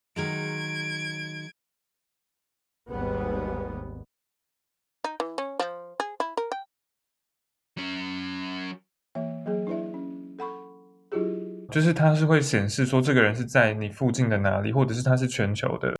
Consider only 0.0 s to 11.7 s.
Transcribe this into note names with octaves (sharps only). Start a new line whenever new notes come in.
D#3 F#3 G#3 G#6 D7
G#1 D#2 G#2 G3 B3
D#4
E3
C#4
F3
G#4
E4
A#4
G5
F#3 C#4
E3 A#3 E5
F#3 A#3 G#4
D4 E4 B4 D5 E5
C#4
A4 F#5 B5 C#6
F#3 D4 E4 F4 G4 G#4